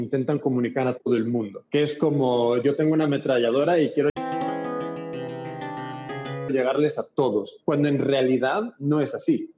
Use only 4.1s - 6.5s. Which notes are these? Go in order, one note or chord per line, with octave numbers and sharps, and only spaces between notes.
E3 C4
E3
C#4
G#3
B3
E3
E3
C3
C3
D#3
G3 D4
C3
C3
C#3 G#4
C#3 B4